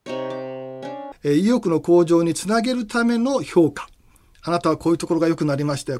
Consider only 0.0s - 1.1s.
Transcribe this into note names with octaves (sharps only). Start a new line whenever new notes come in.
C3 D#4 C#5
D6
C#4 D4